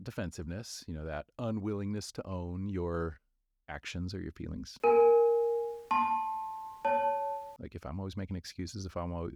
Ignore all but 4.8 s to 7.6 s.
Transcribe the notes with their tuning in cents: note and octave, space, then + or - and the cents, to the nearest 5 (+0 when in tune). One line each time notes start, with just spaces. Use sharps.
A#4 +0 G#5 +0
A5 +0 C6 +35
C#5 +15 A5 +0